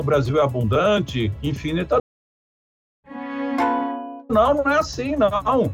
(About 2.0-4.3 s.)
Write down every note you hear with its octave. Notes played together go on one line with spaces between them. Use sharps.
B3 C#4
F4 A4 B4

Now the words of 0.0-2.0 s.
Brasil é abundante, infinita.